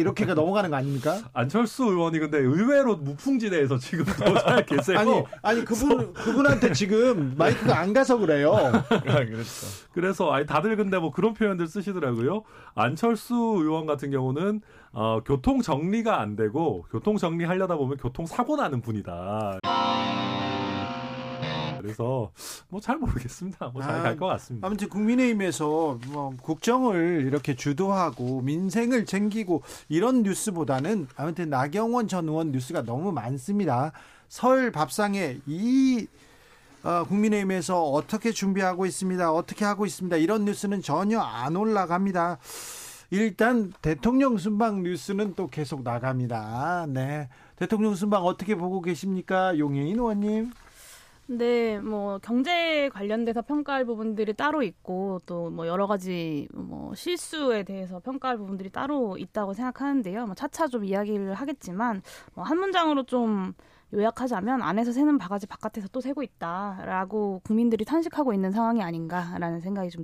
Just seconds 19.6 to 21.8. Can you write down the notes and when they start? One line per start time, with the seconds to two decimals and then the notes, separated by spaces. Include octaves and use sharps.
19.64 B1 G2 A#3 C4 F4 B5 C6
20.38 C2 B2
21.42 D#2